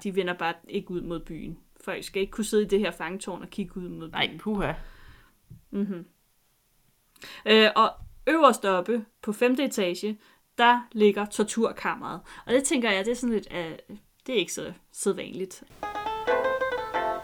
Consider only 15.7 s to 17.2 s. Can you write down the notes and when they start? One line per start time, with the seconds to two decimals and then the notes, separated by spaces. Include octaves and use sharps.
15.83 G#4
15.95 G#4
16.06 A4
16.27 B2 A3 C4 B4
16.44 C5
16.61 C5
16.72 B4
16.77 A4
16.94 C3 F3 A3 A4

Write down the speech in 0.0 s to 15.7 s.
de vender bare ikke ud mod byen, Folk skal ikke kunne sidde i det her fangetårn og kigge ud mod Nej, byen. puha. Øh, og øverst oppe på femte etage, der ligger torturkammeret. Og det tænker jeg, det er sådan lidt, uh, det er ikke så sædvanligt,